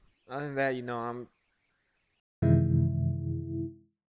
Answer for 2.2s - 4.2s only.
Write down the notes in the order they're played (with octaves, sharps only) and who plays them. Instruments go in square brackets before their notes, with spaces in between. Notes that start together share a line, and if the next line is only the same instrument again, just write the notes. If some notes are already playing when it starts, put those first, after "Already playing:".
[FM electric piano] F#2 C3 D#3 E3 G#3 E4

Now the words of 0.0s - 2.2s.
Other than that, you know, I'm.